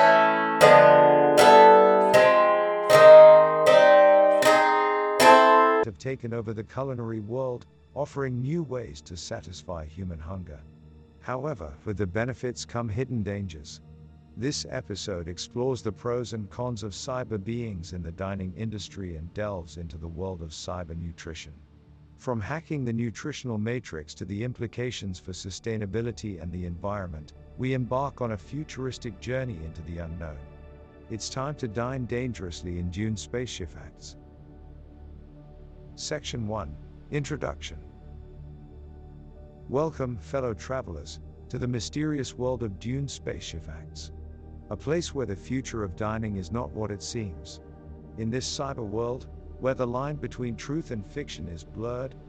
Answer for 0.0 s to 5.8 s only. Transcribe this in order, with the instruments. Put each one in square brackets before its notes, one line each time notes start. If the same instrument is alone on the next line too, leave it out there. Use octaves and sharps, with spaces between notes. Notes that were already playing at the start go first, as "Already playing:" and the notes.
Already playing: [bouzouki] E3 A3 C#4 E4
D3 F3 G#3 B3
G3 B3 E4 A4
F3 G#3 C4
D#3 G#3 C4 D#4
G3 C4 D#4
C4 D#4 G#4
C4 E4 A4 C5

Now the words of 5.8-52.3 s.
have taken over the culinary world, offering new ways to satisfy human hunger. However, with the benefits come hidden dangers. This episode explores the pros and cons of cyber beings in the dining industry and delves into the world of cyber nutrition. From hacking the nutritional matrix to the implications for sustainability and the environment, we embark on a futuristic journey into the unknown. It's time to dine dangerously in Dune Spaceship Facts. Section 1 Introduction Welcome, fellow travelers, to the mysterious world of Dune Spaceship Facts. A place where the future of dining is not what it seems. In this cyber world, where the line between truth and fiction is blurred,